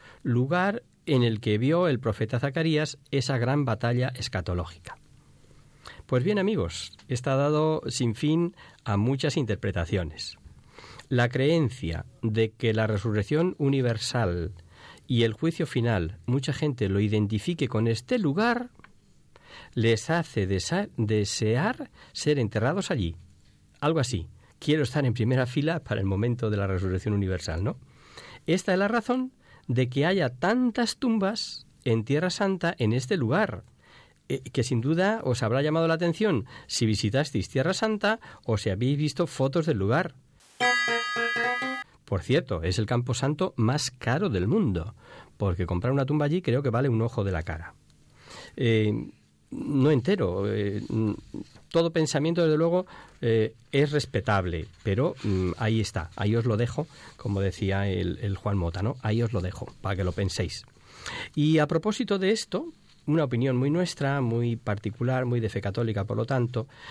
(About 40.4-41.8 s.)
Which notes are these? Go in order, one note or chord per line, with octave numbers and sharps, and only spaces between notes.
B3 D#6 G#6 B6 D7 G7
A#3
A#3
A#3
B3
C4